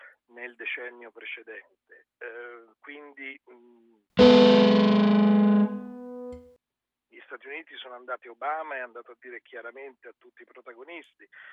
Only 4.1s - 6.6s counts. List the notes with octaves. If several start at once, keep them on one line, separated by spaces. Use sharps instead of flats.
G#3 B3 A4